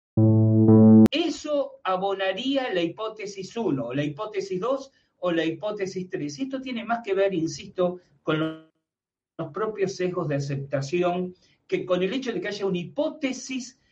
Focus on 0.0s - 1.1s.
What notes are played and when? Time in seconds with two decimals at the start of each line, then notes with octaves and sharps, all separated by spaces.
0.17 A2
0.68 A2